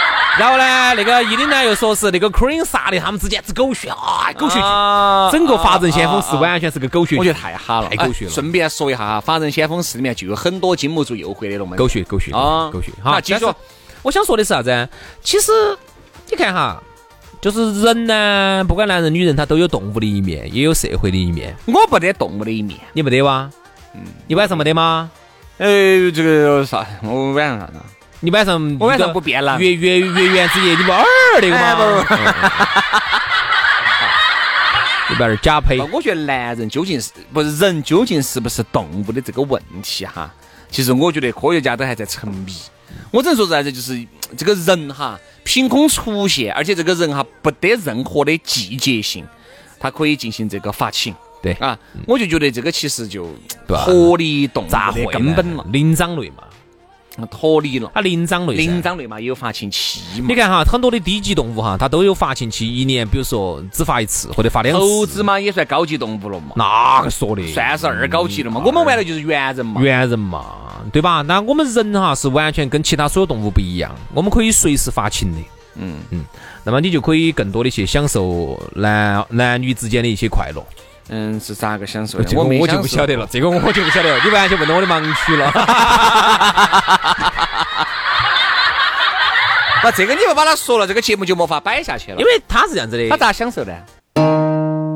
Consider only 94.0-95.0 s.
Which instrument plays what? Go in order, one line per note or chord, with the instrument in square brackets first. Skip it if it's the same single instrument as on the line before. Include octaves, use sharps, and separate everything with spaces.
[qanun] D#3 G#5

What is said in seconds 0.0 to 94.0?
然后呢，那个伊琳呢又说是那个 Queen 杀的，他们之间之狗血啊，狗血剧。整个《法证先锋是》完全是个狗血剧，我觉得太哈了，太狗血了。顺便说一下哈，《法证先锋四》里面就有很多经不住诱惑的龙门。狗血，狗血啊，狗血。好，继续。我想说的是啥子？其实你看哈，就是人呢，不管男人女人，他都有动物的一面，也有社会的一面。我不得动物的一面。你没得哇？嗯，你晚上没得吗？呃，这个啥？我晚上啥子？你晚上我晚上不变了。月月月圆之夜，你不二那个吗？你不要假 配。我觉得男人究竟是不是人，究竟是不是动物的这个问题哈？其实我觉得科学家都还在沉迷。我只能说啥子，就是这个人哈，凭空出现，而且这个人哈不得任何的季节性，他可以进行这个发情。对啊，我就觉得这个其实就活力动物的根本嘛，灵长类嘛。脱离了，它灵长类，灵长类嘛也有发情期嘛。你看哈，很多的低级动物哈，它都有发情期，一年比如说只发一次或者发两次。猴子嘛也算高级动物了嘛？哪个说的？算是二高级了嘛？我们玩的就是猿人嘛。猿人嘛，对吧？那我们人哈是完全跟其他所有动物不一样，我们可以随时发情的。嗯嗯，那么你就可以更多的去享受男男女之间的一些快乐。嗯，是咋个享受的？我我就不晓得了，这个我就不晓得了，你完全问到我的盲区了。那这个你不把他说了，这个节目就没法摆下去了。因为他是这样子的，他咋享受的？